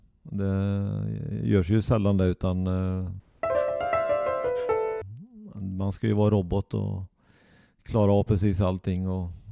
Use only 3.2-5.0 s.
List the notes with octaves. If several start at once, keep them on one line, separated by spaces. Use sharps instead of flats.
E5
C5
D5
E5
F5
E5
D5
C5
B4
A4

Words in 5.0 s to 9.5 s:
man ska ju vara robot och klara av precis allting och